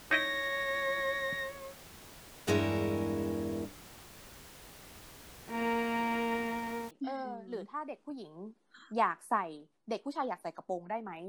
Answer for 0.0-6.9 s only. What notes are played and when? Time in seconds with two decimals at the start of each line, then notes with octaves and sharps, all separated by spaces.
0.11 D#4 E4 C#5 D#5 A#6
2.47 E2 G2 G#3 E4 A#4 C#5
5.51 A#3 A#4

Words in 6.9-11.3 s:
เอออืมหรือถ้าเด็กผู้หญิงอยากใส่เด็กผู้ชายอยากใส่กระโปรงได้ไหม